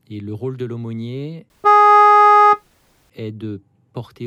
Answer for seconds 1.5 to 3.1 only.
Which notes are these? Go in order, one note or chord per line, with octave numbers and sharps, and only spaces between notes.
G#4